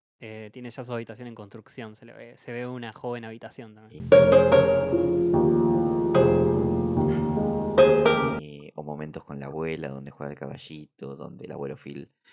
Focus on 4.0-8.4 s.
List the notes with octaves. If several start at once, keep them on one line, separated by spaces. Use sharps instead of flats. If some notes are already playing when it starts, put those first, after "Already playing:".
Already playing: F1
F1 A#4 C#5
G#4 C5
C#3 A#4 C#5
F3
D#2
F3
F1 G#4 C5
F1
D#2
G#3
D#2 G#4 C5
G4 A#4
C#3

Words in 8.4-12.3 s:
Eh, o momentos con la abuela donde juega el caballito, donde el abuelo Phil